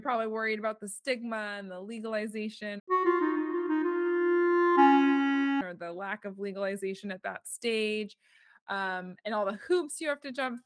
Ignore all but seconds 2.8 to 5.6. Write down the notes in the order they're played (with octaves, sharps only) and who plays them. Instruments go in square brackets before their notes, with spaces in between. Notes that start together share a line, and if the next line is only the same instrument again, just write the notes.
[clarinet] F#4
F4
D#4
D#4
F4
D#4
F4
C#4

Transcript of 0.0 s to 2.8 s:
probably worried about the stigma and the legalization